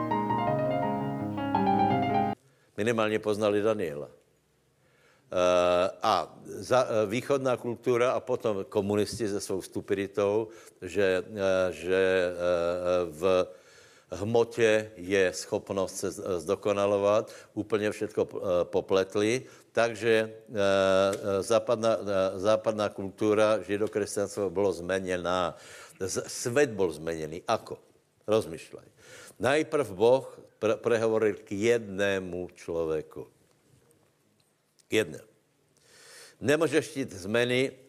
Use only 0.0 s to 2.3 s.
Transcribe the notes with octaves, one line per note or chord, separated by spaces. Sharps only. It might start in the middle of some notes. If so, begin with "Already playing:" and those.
Already playing: A#2 D#4 C6
G#3 A#5
A#2 A#5
F5
C#3 D#5
D#5
C4
F5
G#3 A#5
C#3
G#2
C#4
G3 G#5
G5
G#2
G5
C3 F5
F5
G#3
G5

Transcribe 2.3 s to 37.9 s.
Minimálně poznali Daniela. A za, východná kultura a potom komunisti se svou stupiditou, že, že v hmotě je schopnost se zdokonalovat, úplně všechno popletli, takže západná, západná kultura, židokresťanstvo bylo zmeněná. Svět byl zmeněný. Ako? Rozmýšlej. Najprv Boh pre- prehovoril k jednému člověku. K jednému. Nemůžeš chtít zmeny,